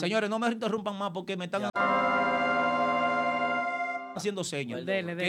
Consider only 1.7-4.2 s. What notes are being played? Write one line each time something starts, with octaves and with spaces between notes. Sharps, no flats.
E2 G#2 G3 C4 F5 F6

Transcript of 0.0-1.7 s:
Señores, no me interrumpan más porque me están Ya.